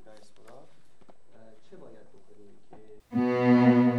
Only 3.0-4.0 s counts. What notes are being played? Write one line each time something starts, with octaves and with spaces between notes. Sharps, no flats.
B2 B3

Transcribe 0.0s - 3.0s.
دایسپورا چه باید بکنیم که